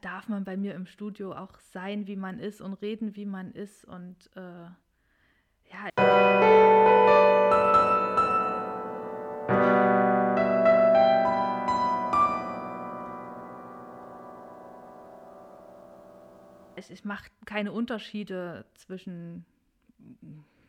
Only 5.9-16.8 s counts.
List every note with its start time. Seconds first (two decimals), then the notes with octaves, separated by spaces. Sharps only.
5.98 B2 G3 B3 B4
6.42 A4
6.86 B4
7.07 D5
7.51 E6
7.74 E6
8.17 E6
9.49 B2 G3 B3
10.37 E5
10.65 E5
10.95 G5
11.25 B5
11.68 B5
12.13 D6